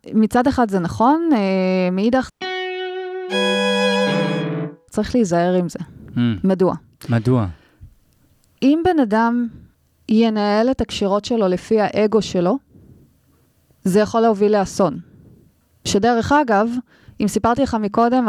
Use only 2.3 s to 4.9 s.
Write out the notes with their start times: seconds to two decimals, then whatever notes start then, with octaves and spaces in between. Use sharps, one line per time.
2.42 F#4
3.31 G3 B4 G#5
4.07 D3 E3